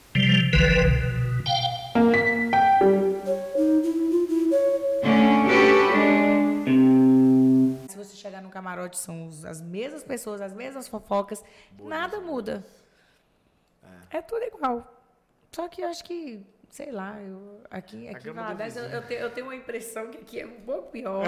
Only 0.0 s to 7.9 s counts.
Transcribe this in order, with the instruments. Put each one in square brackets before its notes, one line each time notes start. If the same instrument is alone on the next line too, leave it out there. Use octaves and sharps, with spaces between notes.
[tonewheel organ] C3 F3 G3
G1 C2 D3 E3 F3 B4
B2
F5 G5
[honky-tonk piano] A#3
B6
G5
G3
[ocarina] C#5
D#4
E4
F4
E4
C#5
[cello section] D3 A3 C#4
C#4 F#4 G4 A4 B4
G#3 D4
[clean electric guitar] C3